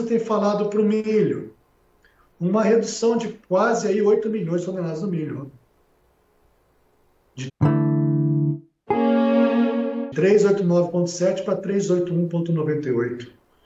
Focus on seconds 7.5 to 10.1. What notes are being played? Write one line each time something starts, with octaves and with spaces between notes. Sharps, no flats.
D3 E3 A3
A#3 C#4 G#4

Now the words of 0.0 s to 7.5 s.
tem falado para o milho? Uma redução de quase aí 8 milhões de toneladas no milho. Ó. De